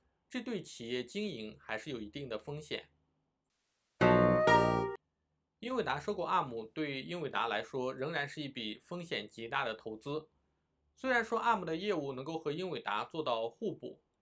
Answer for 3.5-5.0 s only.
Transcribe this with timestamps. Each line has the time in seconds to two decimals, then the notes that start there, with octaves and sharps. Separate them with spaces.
4.01 B1 F3 F#3 D#5
4.47 A#1 G4 A#4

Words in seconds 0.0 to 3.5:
这对企业经营还是有一定的风险。